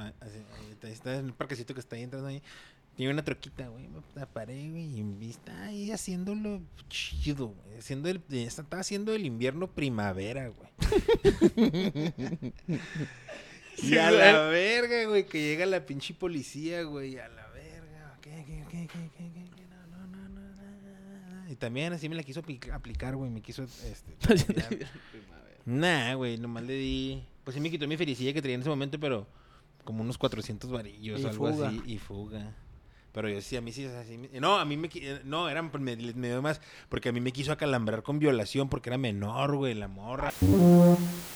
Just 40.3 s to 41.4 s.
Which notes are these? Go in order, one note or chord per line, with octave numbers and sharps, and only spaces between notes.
F#2
G2
G3
F3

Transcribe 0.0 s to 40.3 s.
así, ahí está, está en el parquecito que está ahí entrando ahí. Tiene una troquita, güey. Me paré, güey. Y está ahí haciéndolo chido, güey. Haciendo el, estaba haciendo el invierno primavera, güey. y a la verga, güey, que llega la pinche policía, güey. A la verga. ¿Qué, qué, qué, qué, qué, qué? No, no, no, no. Y también así me la quiso apli- aplicar, güey. Me quiso, este... Nah, güey, nomás le di. Pues sí me quitó mi felicidad que traía en ese momento, pero como unos 400 varillos o algo así. Y fuga. Pero yo sí, a mí sí, o sea, sí me- No, a mí me. eh, No, eran. Me, me dio más. Porque a mí me quiso acalambrar con violación porque era menor, güey, la morra.